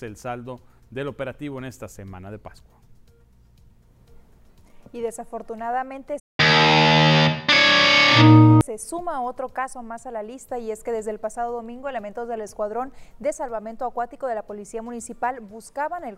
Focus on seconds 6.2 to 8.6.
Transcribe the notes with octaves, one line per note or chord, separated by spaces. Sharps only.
D#2
D4 C#5
A#2 D#4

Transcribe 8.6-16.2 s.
se suma otro caso más a la lista y es que desde el pasado domingo elementos del Escuadrón de Salvamento Acuático de la Policía Municipal buscaban el